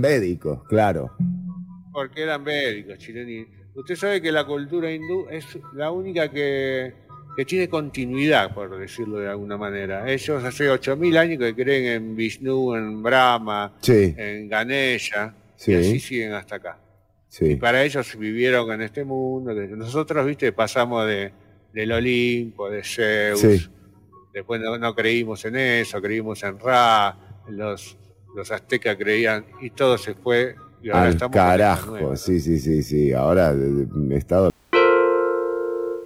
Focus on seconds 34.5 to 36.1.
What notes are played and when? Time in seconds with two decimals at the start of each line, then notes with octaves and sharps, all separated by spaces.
34.73 F4 A4 A#4 C5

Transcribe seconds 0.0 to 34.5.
védicos, claro. Porque eran védicos, chilenos. Usted sabe que la cultura hindú es la única que, que tiene continuidad, por decirlo de alguna manera. Ellos hace 8.000 años que creen en Vishnu, en Brahma, Sí. en Ganesha, Sí. y así siguen hasta acá. Sí. Y para ellos vivieron en este mundo. Nosotros, viste, pasamos de, del Olimpo, de Zeus. Después no, no creímos en eso, creímos en Ra. Los, los aztecas creían y todo se fue. Y ahora Al estamos carajo, nueva. sí, sí, sí, sí. Ahora, Estado